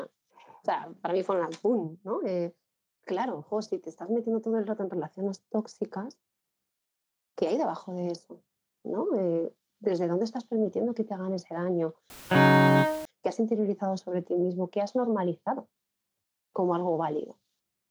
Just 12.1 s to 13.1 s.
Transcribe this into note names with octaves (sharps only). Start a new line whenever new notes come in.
C#3 F#3 D#4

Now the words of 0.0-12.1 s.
O sea, para mí fue un boom, ¿no? Eh, claro, ojo, si te estás metiendo todo el rato en relaciones tóxicas, ¿qué hay debajo de eso? ¿No? Eh, ¿Desde dónde estás permitiendo que te hagan ese daño?